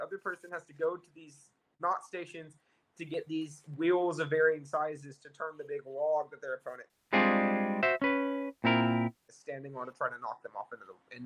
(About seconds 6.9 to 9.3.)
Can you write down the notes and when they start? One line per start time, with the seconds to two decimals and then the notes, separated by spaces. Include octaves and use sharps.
7.13 G3 G#3 C4 D4 F4 G#4
7.83 F#4 C5 E5
8.02 C#4 B4
8.64 A#2 C4 E4 A#4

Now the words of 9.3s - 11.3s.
is standing on to try to knock them off into the in